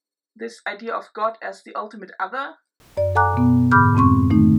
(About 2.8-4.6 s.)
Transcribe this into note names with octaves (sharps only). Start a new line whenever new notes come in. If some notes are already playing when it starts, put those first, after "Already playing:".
F#2 D5
A4 F#5 G#5 A#5 D6 F#6
B2 B3
G#2 D3 B5 D6 F6 G6
F2 G#3 C4 C6 C#6
D#3 A3 D#4